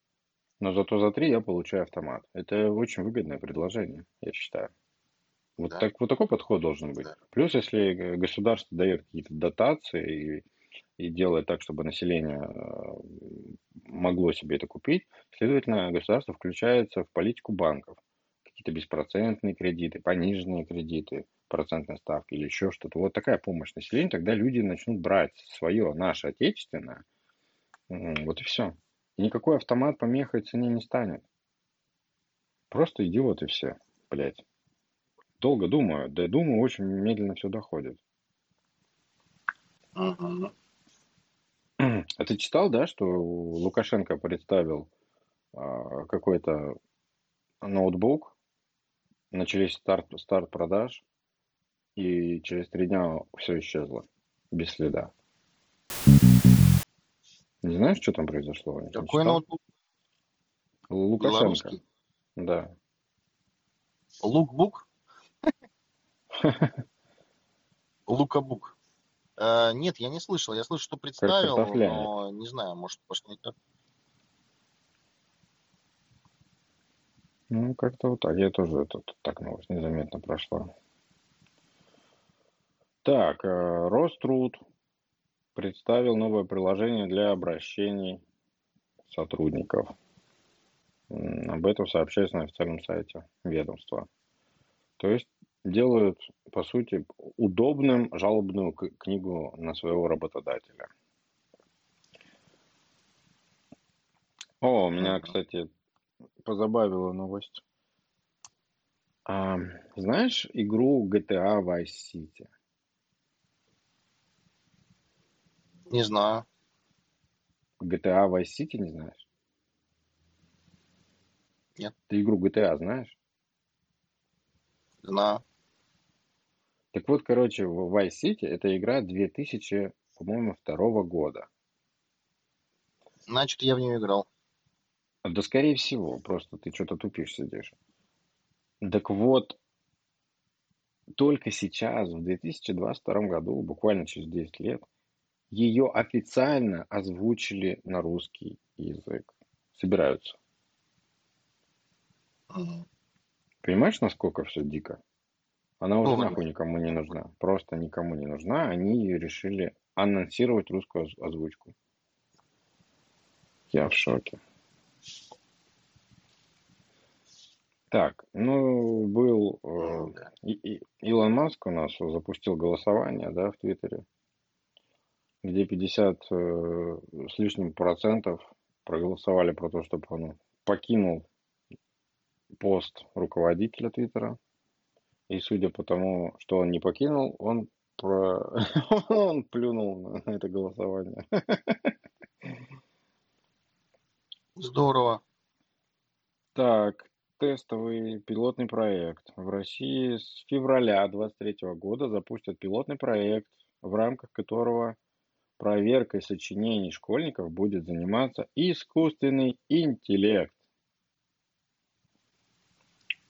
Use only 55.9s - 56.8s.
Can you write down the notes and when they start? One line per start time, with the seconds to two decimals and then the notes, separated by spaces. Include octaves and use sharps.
56.07 C#2
56.22 B1
56.45 B1
56.58 F1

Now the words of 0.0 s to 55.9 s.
Но зато за три я получаю автомат. Это очень выгодное предложение, я считаю. Вот, Да. так, вот такой подход должен быть. Да. Плюс, если государство дает какие-то дотации и, и делает так, чтобы население э, могло себе это купить, следовательно, государство включается в политику банков. Какие-то беспроцентные кредиты, пониженные кредиты, процентной ставки или еще что-то. Вот такая помощь населению, тогда люди начнут брать свое, наше отечественное. Вот и все. И никакой автомат помехой цене не станет. Просто идиот и все, блядь. Долго думаю, да думаю, очень медленно все доходит. Мгм. А ты читал, да, что Лукашенко представил а, какой-то ноутбук, начались старт, старт продаж, и через три дня все исчезло, без следа.